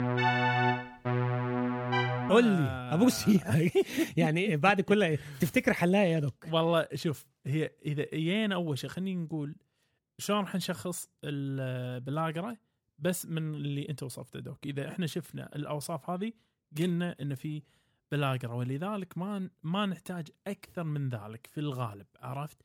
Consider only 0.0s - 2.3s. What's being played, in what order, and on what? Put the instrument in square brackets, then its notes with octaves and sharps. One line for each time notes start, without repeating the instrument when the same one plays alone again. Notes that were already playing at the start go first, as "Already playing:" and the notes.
Already playing: [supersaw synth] B2
F#5 A5
B2
G5 B5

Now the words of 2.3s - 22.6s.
قول لي. ابوس يعني بعد كل تفتكر حلها يا دك والله شوف هي إذا جينا أول شيء خلينا نقول شلون راح نشخص البلاغره بس من اللي أنت وصفته دوك. إذا إحنا شفنا الأوصاف هذه قلنا ان في بلاغره ولذلك ما ما نحتاج أكثر من ذلك في الغالب عرفت؟